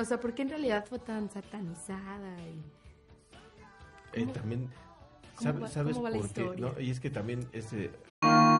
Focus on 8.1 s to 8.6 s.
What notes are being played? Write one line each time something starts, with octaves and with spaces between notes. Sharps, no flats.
D#3 A#3 F4 C#6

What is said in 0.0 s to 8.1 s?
O sea, ¿por qué en realidad fue tan satanizada y Eh, ¿Cómo- también, cómo ¿sabe- va- ¿sabes cómo va la por qué? No, y es que también este